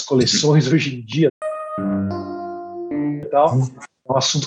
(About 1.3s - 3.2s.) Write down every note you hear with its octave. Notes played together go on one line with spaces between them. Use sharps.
D#5
G2
F4
D3